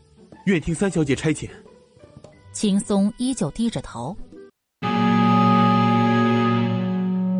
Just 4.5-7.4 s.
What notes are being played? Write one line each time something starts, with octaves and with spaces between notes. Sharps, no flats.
A#2 F#3 G#4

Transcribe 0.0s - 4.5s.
愿听三小姐差遣。青松依旧低着头，